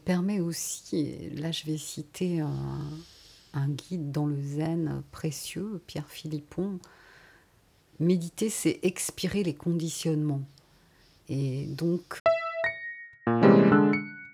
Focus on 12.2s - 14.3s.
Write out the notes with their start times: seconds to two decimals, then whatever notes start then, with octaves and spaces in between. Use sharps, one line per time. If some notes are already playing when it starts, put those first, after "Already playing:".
12.26 E5
12.64 A#6 C#7
13.27 A#2
13.42 C3 E3 G3 G#3 A#3 C#4
13.71 D3 G#3 D4 E6 F#6
13.93 C#7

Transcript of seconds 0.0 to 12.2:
permet aussi, là je vais citer un, guide dans le zen précieux, Pierre Philippon, méditer c'est expirer les conditionnements. Et donc